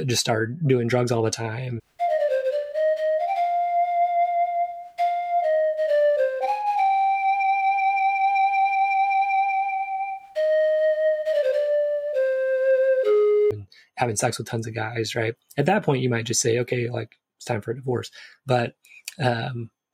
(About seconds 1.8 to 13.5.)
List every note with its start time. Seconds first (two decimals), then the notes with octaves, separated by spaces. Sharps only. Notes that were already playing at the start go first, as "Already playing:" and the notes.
1.99 F5
2.09 D#5
2.19 D5
2.30 C5
2.45 C5
2.52 D5
2.74 D#5
2.97 D#5
3.19 F5
3.27 G5
3.35 F5
4.98 F5
5.43 D#5
5.77 D#5
5.88 D5
6.18 C5
6.42 G5
6.47 G#5
6.66 G#5
6.77 G5
10.36 D#5
11.26 D#5
11.34 D5
11.44 C5
11.53 D5
12.14 C5
13.04 G#4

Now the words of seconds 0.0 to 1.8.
just start doing drugs all the time